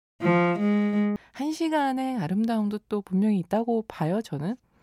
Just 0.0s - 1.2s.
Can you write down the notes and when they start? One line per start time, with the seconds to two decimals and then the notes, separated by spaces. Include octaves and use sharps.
0.21 F3
0.59 G#3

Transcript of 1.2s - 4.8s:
한 시간의 아름다움도 또 분명히 있다고 봐요 저는